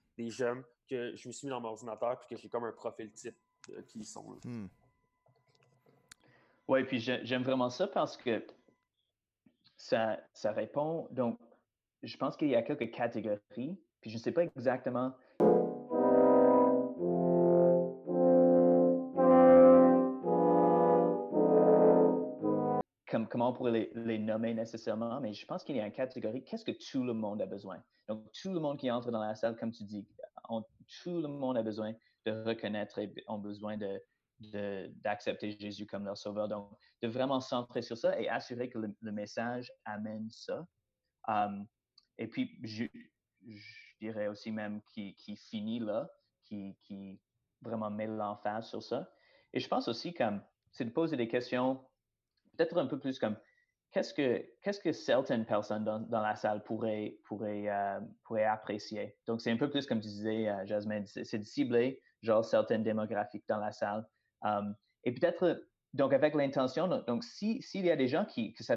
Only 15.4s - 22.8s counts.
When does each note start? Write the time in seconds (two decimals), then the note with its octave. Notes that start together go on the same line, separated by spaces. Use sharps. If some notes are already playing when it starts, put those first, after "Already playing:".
Already playing: D2 D3 F3 G#3 B3
15.89 C3 G3 B3 D#4 B4
16.98 F2 C3 F3
18.06 D3 F3 C4
19.14 G2 F3 C4 G4
20.23 G2 F3 B3 D4 G#4
21.31 F2 D3 G#3 B3 D#4
22.39 G#2 D#3 B3